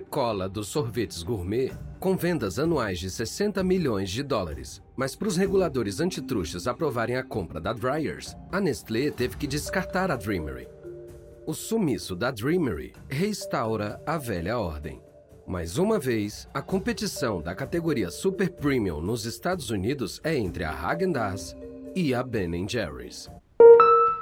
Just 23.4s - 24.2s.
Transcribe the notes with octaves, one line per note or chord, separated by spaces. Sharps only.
A#4
E6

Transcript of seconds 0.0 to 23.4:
Cola dos sorvetes gourmet, com vendas anuais de 60 milhões de dólares. Mas para os reguladores antitruxas aprovarem a compra da Dryers, a Nestlé teve que descartar a Dreamery. O sumiço da Dreamery restaura a velha ordem. Mais uma vez, a competição da categoria Super Premium nos Estados Unidos é entre a Häagen-Dazs e a Ben Jerry's.